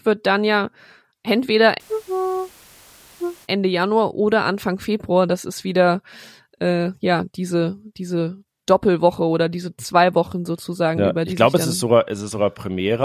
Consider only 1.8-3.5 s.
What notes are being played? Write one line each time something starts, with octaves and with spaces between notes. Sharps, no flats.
A4
F#4
F4